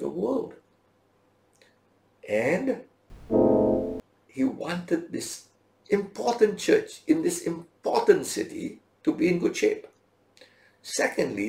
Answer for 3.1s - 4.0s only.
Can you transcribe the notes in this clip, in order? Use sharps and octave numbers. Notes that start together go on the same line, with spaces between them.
C#2 A#2 A3 C4 D#4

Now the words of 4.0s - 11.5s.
he wanted this important church in this important city to be in good shape. Secondly,